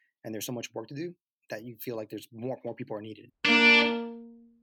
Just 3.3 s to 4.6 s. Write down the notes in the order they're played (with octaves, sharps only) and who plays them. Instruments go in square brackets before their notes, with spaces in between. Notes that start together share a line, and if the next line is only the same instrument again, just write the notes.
[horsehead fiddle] A#3 [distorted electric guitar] D4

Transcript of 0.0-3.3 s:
and there's so much work to do that you feel like there's more, more people are needed.